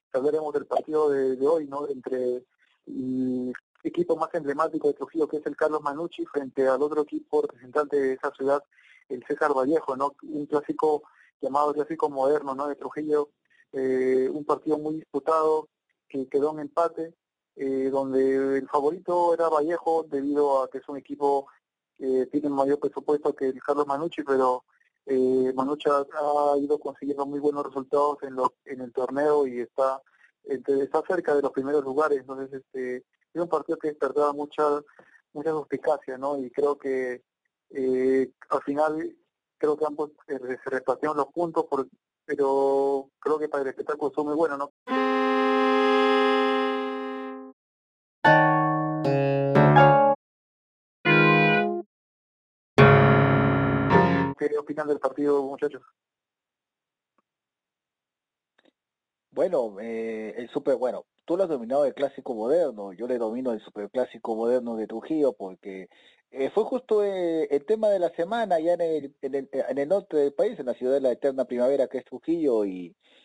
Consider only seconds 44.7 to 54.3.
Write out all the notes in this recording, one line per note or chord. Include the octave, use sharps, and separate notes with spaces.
C4 G#4
D#3 C#5 D5 F#5 A5
C#3
D2 A3 C5
C#5 F5 G#5
D#3 G#3 C4 F4 B4
G#1 D2 C#3
F#2 F3 G3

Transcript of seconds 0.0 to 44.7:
hablaremos del partido de, hoy, ¿no? Entre el equipo más emblemático de Trujillo, que es el Carlos Manucci, frente al otro equipo representante de esa ciudad, el César Vallejo, ¿no? Un clásico llamado clásico moderno, ¿no? De Trujillo, eh, un partido muy disputado que quedó en empate, eh, donde el favorito era Vallejo debido a que es un equipo que tiene mayor presupuesto que el Carlos Manucci, pero eh, Manucha ha ido consiguiendo muy buenos resultados en, lo, en el torneo y está, está cerca de los primeros lugares. Entonces, este, es un partido que despertaba mucha, mucha suspicacia, ¿no? Y creo que eh, al final, creo que ambos eh, se repartieron los puntos, pero creo que para el espectáculo fue muy bueno, ¿no?